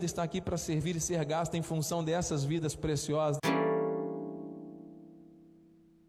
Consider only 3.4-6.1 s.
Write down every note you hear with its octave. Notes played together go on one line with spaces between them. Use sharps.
E3 G3 A3 A#3 C#4 D4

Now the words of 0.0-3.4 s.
está aqui para servir e ser gasta em função dessas vidas preciosas,